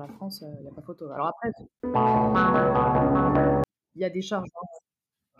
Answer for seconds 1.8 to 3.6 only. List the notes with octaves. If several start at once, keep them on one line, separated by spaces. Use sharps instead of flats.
B3
B2 A3
C#2 A3
F#3 B3
C#2 B3
B2 B3
C#2
C#4
F#3
D4
C#2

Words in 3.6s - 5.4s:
il y a des charges. Hein